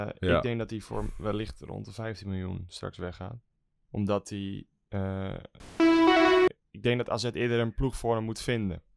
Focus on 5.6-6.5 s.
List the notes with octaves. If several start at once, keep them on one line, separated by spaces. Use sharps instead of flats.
E4
F#4
E4
F#4